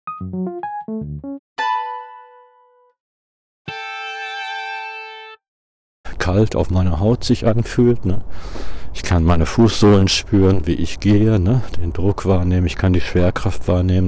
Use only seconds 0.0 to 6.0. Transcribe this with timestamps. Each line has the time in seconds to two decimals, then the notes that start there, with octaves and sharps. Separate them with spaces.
0.07 D#6
0.21 F#2
0.33 F#3
0.47 F4
0.63 G#5
0.88 A3
1.01 D2
1.24 C#4
1.58 B4 A5
3.68 A4 G5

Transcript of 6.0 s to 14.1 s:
kalt auf meiner Haut sich anfühlt. Ne? Ich kann meine Fußsohlen spüren, wie ich gehe, ne? den Druck wahrnehmen, ich kann die Schwerkraft wahrnehmen.